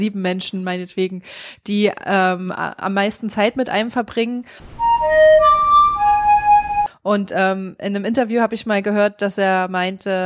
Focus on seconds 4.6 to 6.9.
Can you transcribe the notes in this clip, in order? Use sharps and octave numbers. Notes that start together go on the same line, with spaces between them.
A#5
D#5
D6
G#5